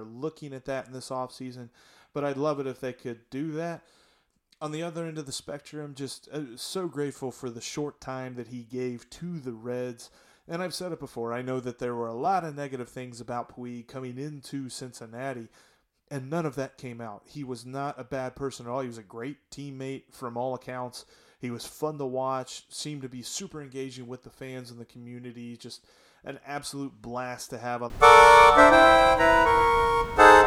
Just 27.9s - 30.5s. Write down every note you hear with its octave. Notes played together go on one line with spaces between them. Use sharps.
A4 A#4 D5 F#5 C#6 D6
D4 C5 E5
E4 C5 G5
E4 B4 A#5
A#4 C#6
D#4 G#4 A4 C5 F#5 A5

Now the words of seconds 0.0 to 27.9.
looking at that in this offseason, but I'd love it if they could do that. On the other end of the spectrum, just uh, so grateful for the short time that he gave to the Reds and I've said it before, I know that there were a lot of negative things about Puig coming into Cincinnati, and none of that came out. He was not a bad person at all. He was a great teammate from all accounts. He was fun to watch, seemed to be super engaging with the fans and the community. Just an absolute blast to have on